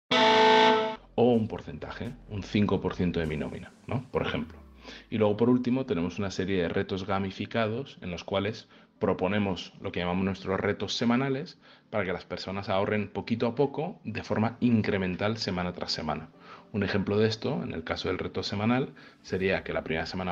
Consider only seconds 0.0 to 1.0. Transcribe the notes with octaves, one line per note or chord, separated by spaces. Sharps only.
A3 B3 A4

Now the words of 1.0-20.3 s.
o un porcentaje, un 5% de mi nómina, ¿no? Por ejemplo. Y luego, por último, tenemos una serie de retos gamificados en los cuales proponemos lo que llamamos nuestros retos semanales para que las personas ahorren poquito a poco de forma incremental semana tras semana. Un ejemplo de esto, en el caso del reto semanal, sería que la primera semana